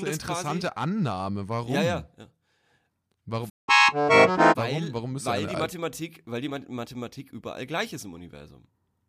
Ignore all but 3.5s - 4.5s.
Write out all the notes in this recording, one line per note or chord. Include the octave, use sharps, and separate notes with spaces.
G#5 A#5 C6 C#6 E6
D3
G#2 C3 D#3 A#4 E5 C#6
F#3
E3 A3 C4 D#4 F4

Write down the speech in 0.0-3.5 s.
eine das quasi- interessante Annahme. Warum? Ja, ja. ja. Warum,